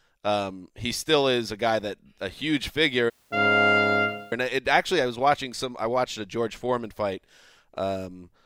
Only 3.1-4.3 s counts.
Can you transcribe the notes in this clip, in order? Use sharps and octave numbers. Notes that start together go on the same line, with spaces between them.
G#2 C#3 F5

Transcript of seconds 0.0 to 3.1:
um, he still is a guy that a huge figure.